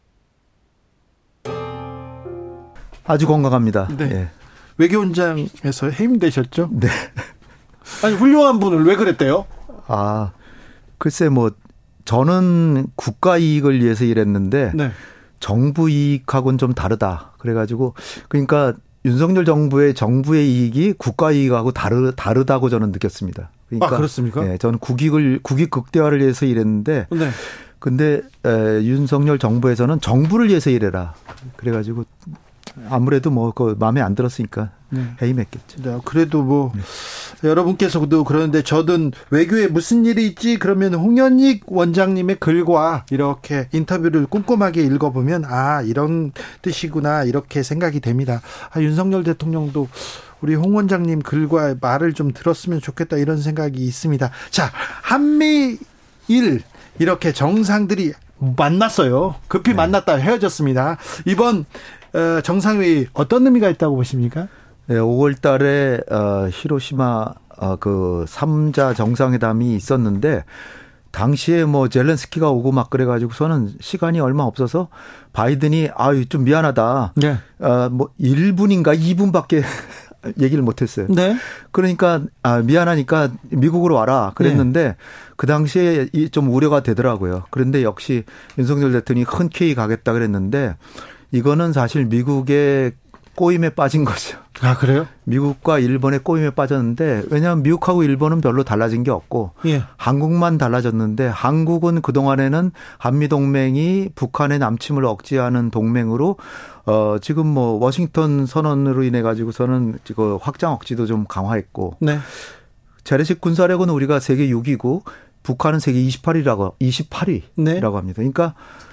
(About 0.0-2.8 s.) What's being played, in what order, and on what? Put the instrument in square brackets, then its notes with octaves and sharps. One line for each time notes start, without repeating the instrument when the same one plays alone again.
[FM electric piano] E2 B2 [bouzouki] C4 [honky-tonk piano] A4 A5 [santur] D5 G#5 D#6
[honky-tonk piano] F4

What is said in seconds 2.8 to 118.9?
아주 건강합니다. 네. 네. 외교원장에서 해임되셨죠? 네. 아니 훌륭한 분을 왜 그랬대요? 아 글쎄 뭐 저는 국가 이익을 위해서 일했는데 네. 정부 이익하고는 좀 다르다. 그래가지고 그러니까 윤석열 정부의 정부의 이익이 국가 이익하고 다르 다르다고 저는 느꼈습니다. 그러니까 아, 그렇습니까? 네, 저는 국익을 국익 극대화를 위해서 일했는데 네. 근데 에, 윤석열 정부에서는 정부를 위해서 일해라. 그래가지고 아무래도 뭐 그 마음에 안 들었으니까 네. 해임했겠죠. 네, 그래도 뭐 네. 여러분께서도 그러는데 저든 외교에 무슨 일이 있지 그러면 홍현익 원장님의 글과 이렇게 인터뷰를 꼼꼼하게 읽어보면 아 이런 뜻이구나 이렇게 생각이 됩니다. 아, 윤석열 대통령도 우리 홍 원장님 글과 말을 좀 들었으면 좋겠다 이런 생각이 있습니다. 자 한미일 이렇게 정상들이 만났어요. 급히 네. 만났다 헤어졌습니다. 이번 어, 정상회의 어떤 의미가 있다고 보십니까? 네, 5월 달에 어, 히로시마 어, 그 3자 정상회담이 있었는데 당시에 뭐 젤렌스키가 오고 막 그래가지고서는 시간이 얼마 없어서 바이든이 아유 좀 미안하다. 네. 어뭐 1분인가 2분밖에 얘기를 못했어요. 네. 그러니까 아 미안하니까 미국으로 와라 그랬는데 네. 그 당시에 좀 우려가 되더라고요. 그런데 역시 윤석열 대통령이 흔쾌히 가겠다 그랬는데 이거는 사실 미국의 꼬임에 빠진 거죠. 아, 그래요? 미국과 일본의 꼬임에 빠졌는데 왜냐하면 미국하고 일본은 별로 달라진 게 없고 예. 한국만 달라졌는데 한국은 그동안에는 한미 동맹이 북한의 남침을 억제하는 동맹으로 어 지금 뭐 워싱턴 선언으로 인해 가지고서는 지금 확장 억지도 좀 강화했고 네. 재래식 군사력은 우리가 세계 6위고 북한은 세계 28위라고 28위라고 네. 합니다. 그러니까